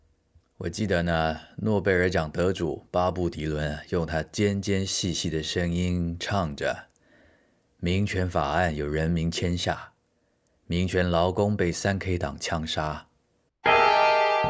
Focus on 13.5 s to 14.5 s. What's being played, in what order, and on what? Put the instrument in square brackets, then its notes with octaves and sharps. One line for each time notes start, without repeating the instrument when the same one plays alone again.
[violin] G4 [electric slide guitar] G#4 D#5 [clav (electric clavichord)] A#4 E5 [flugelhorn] A5